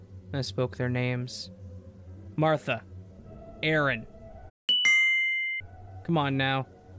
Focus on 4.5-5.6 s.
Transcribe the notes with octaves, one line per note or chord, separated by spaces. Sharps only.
F#7
C7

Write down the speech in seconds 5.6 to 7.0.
Come on now.